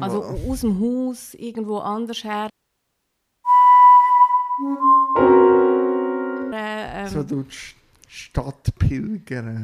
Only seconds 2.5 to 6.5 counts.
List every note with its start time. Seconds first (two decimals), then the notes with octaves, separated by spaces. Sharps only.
3.46 B5
4.59 C#4
4.80 C6
5.15 C4 C#4 F#4 A#4 B4